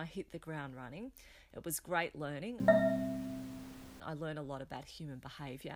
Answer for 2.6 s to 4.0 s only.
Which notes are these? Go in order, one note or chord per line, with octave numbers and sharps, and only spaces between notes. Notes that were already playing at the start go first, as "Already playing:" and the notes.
Already playing: B2 G3 C4
E5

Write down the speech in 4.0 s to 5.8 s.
I learned a lot about human behaviour